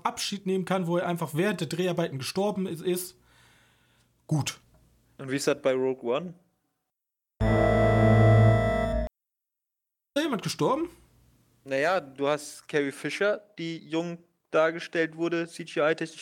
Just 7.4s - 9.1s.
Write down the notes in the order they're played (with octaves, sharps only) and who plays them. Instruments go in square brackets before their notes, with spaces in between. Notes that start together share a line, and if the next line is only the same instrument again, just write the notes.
[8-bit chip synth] A1 [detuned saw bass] A2 [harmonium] G#3 A#3 E5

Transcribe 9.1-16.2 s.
da jemand gestorben? Naja, du hast Carrie Fisher, die jung dargestellt wurde, CGI-technisch.